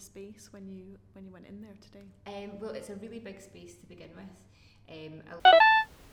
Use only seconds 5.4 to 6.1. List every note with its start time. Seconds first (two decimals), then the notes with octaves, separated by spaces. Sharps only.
5.45 F#5
5.52 E5
5.60 A5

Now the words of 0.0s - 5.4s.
space when you when you went in there today? Um, well, it's a really big space to begin with. Um, a